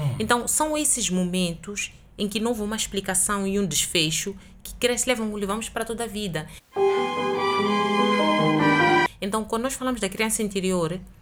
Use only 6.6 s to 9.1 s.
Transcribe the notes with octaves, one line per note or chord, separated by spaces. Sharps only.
G4 G#5 C6
B3
B3
G4 B5 D6
G#3
G#5 C6
G#3
B3
D#4
D#3
D4 G5 B5
F4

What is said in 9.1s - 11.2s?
Então, quando nós falamos da criança interior,